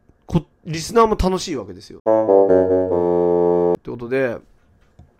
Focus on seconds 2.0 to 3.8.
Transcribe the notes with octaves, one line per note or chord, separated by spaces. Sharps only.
A2
G2
F#2
F#2
F2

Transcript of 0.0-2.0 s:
こリスナーも楽しいわけですよ。